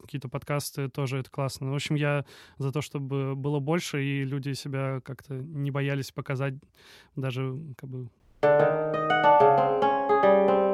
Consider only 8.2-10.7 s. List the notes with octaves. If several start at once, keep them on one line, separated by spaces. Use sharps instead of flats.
D3
D#3
D#5
F#5
D4
C#3
C4
C#4
G#4
G3
C4